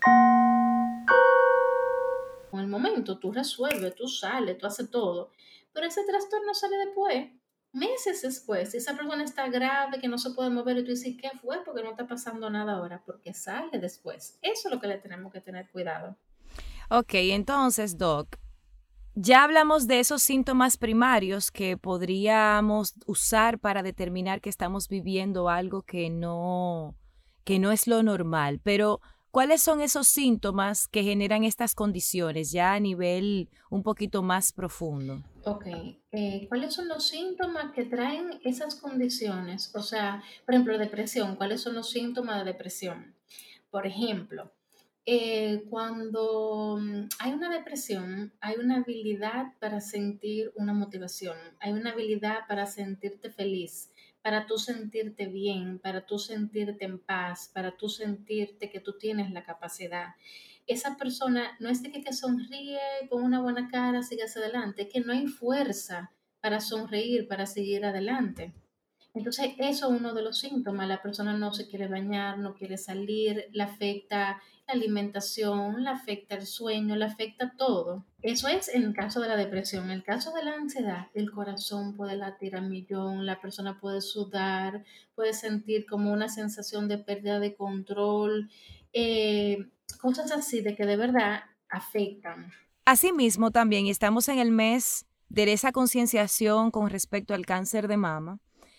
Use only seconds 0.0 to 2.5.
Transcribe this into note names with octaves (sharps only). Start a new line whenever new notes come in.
A#3 F#5 C6 A#6
B4 C5 A#5 C#6 F#6 G6